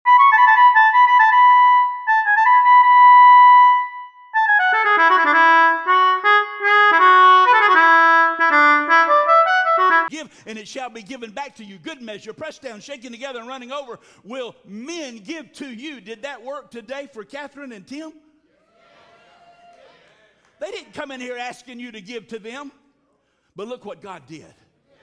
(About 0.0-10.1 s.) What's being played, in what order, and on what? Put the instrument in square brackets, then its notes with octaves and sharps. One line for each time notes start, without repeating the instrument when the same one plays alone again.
[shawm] B5
C#6
A5
B5
A5
B5
A5
B5
B5
A5
B5
A5
G#5
A5
B5
B5
B5
A5
G#5
F#5
A4
G#4
E4
F#4
E4
D4
E4
F#4
G#4
G#4
E4
F#4
B4
A4
G#4
F#4
E4
E4
D4
E4
D5
E5
F#5
E5
F#4
E4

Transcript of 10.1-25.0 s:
Give and it shall be given back to you. Good measure, pressed down, shaken together, and running over, will men give to you. Did that work today for Catherine and Tim? They didn't come in here asking you to give to them, but look what God did.